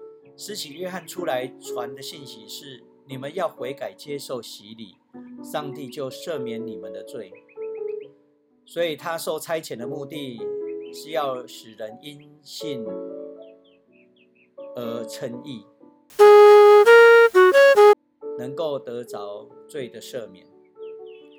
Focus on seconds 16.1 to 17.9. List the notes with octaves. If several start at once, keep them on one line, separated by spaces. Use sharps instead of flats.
G#4
A#4
F#4
C#5
G#4